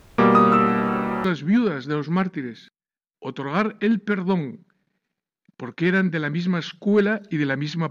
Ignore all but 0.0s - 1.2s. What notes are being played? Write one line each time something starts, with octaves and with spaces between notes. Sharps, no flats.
B2 G3 A#3 D6
D#6
E6